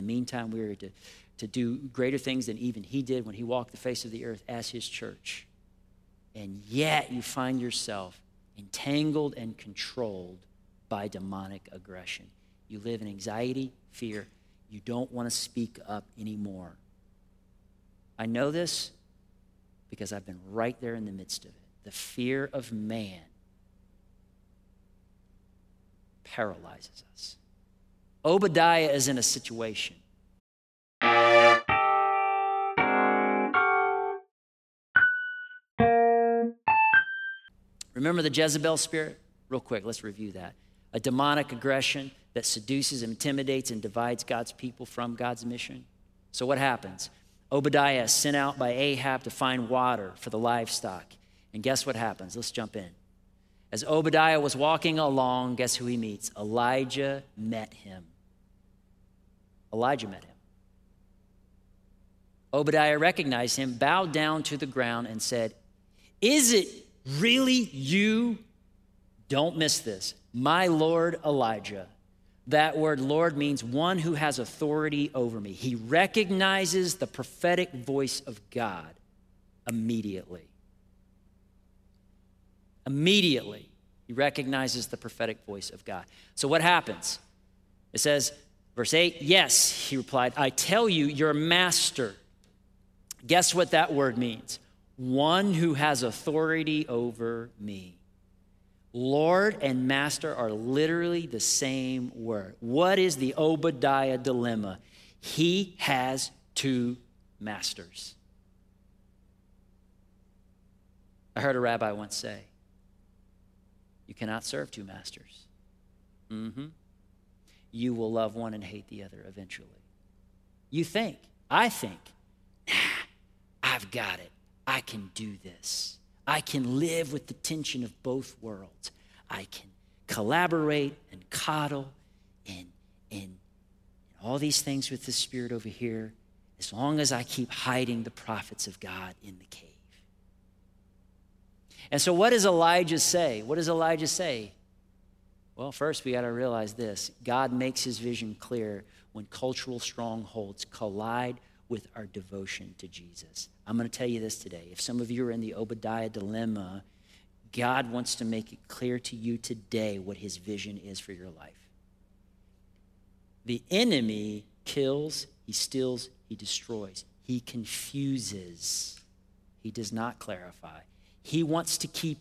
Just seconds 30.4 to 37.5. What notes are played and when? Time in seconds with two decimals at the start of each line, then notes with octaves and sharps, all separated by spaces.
31.03 A#2 D5
31.69 G4 A4 D#5
32.78 G#3 C4 D4 F#4 A#4
33.54 G4 A4 F#5 C#6 F6
34.96 F#6
35.80 A#3
36.68 A5
36.94 G6